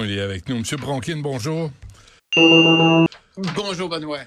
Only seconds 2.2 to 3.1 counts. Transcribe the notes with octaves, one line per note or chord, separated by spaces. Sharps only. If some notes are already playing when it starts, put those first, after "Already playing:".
F7
E3 E7
E3
E3
E3